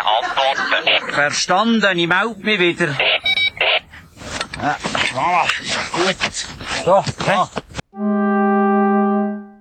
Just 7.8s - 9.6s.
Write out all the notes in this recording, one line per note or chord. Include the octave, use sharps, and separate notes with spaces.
G#3 G4